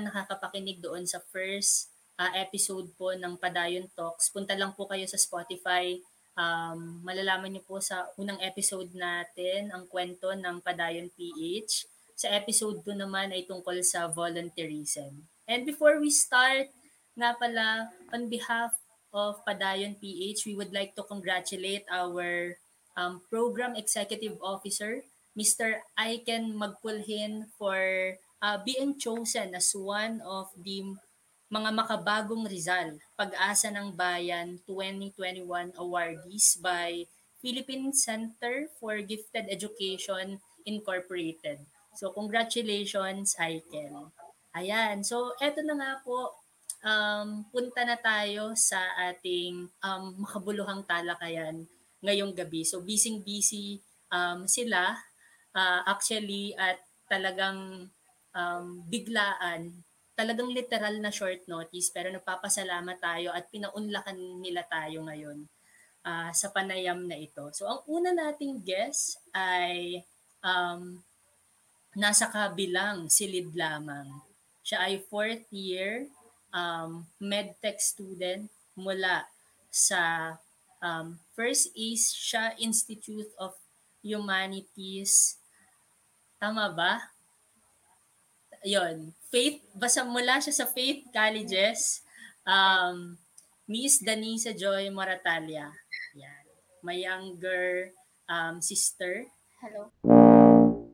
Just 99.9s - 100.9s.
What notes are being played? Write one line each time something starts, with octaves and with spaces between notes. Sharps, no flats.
A#1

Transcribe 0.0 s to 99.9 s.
nakakapakinig doon sa first uh, episode po ng Padayon Talks. Punta lang po kayo sa Spotify. Um, malalaman niyo po sa unang episode natin ang kwento ng Padayon PH. Sa episode 2 naman ay tungkol sa volunteerism. And before we start, nga pala, on behalf of Padayon PH, we would like to congratulate our um, Program Executive Officer, Mr. Aiken Magpulhin, for uh, being chosen as one of the mga makabagong Rizal Pag-asa ng Bayan 2021 awardees by Philippine Center for Gifted Education Incorporated. So congratulations, Aiken. Ayan, so eto na nga po, um, punta na tayo sa ating um, makabuluhang talakayan ngayong gabi. So busy-busy um, sila uh, actually at talagang um, biglaan, talagang literal na short notice pero nagpapasalamat tayo at pinaunlakan nila tayo ngayon uh, sa panayam na ito. So ang una nating guest ay um, nasa kabilang silid lamang. Siya ay fourth year um, medtech student mula sa um, First Asia Institute of Humanities. Tama ba? Yon, Faith, basta mula siya sa Faith Colleges, um, Miss Danisa Joy Moratalia. Yan. My younger um, sister. Hello.